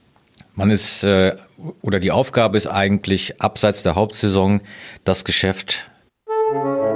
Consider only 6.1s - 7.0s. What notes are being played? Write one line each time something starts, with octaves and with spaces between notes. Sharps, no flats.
A4
C#3
C#4
A2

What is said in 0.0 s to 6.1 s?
man ist, äh, oder die Aufgabe ist eigentlich, abseits der Hauptsaison das Geschäft